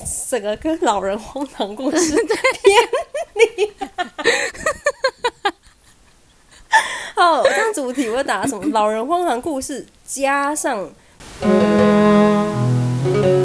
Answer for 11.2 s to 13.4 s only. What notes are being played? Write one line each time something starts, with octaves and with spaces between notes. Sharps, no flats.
F#3 G#3
E3
E3
B2
C#3 F#3
G#3
F#3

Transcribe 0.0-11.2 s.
整个跟老人荒唐故事 偏离。好，这样主题我打什么？老人荒唐故事加上